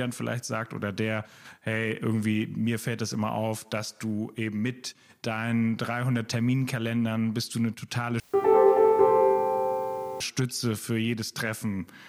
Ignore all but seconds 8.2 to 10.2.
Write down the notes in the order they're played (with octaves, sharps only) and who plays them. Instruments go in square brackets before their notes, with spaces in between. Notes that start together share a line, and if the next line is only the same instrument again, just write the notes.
[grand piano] G4
A4
G4 C5
A4
G4 C5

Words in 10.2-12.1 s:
Stütze für jedes Treffen